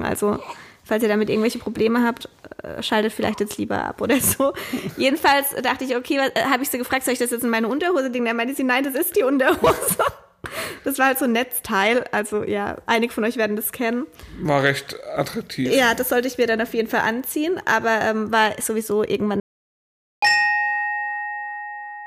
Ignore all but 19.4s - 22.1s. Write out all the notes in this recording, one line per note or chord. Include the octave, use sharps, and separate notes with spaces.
G#5 A#6 E7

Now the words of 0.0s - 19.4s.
Also, falls ihr damit irgendwelche Probleme habt, äh, schaltet vielleicht jetzt lieber ab oder so. Jedenfalls dachte ich, okay, was- äh, habe ich sie gefragt, soll ich das jetzt in meine Unterhose legen? Dann meinte sie, nein, das ist die Unterhose. Das war halt so ein Netzteil. Also ja, einige von euch werden das kennen. War recht attraktiv. Ja, das sollte ich mir dann auf jeden Fall anziehen, aber ähm, war sowieso irgendwann